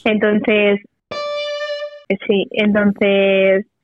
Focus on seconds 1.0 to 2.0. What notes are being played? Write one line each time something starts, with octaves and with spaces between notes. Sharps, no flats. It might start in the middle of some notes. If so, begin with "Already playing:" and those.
D5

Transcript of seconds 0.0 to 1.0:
Entonces,